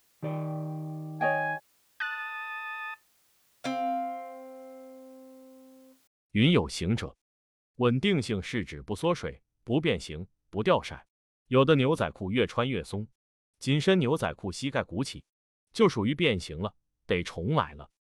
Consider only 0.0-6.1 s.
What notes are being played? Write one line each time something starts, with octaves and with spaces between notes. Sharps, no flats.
D#3 G4 D5
C#5 D#5 G5 G#5
A5 D#6 F#6 A6
C4 F5